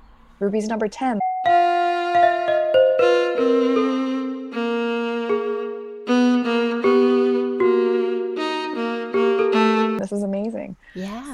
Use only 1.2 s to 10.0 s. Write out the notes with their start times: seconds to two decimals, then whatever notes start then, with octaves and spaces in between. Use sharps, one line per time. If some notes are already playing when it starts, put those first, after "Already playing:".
Already playing: F#5
1.46 F4 F5
2.15 F5
2.23 E5
2.48 D#5
2.74 C5
2.99 F4 B4
3.38 C4 A#4
3.76 A4
4.53 A#3
5.29 G#4
6.07 B3
6.45 A#3
6.83 B3 G4
7.60 A#3 F#4
8.37 D#4
8.76 A#3
9.14 A#3 G4
9.39 A4
9.52 A3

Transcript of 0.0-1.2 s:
Ruby's number 10.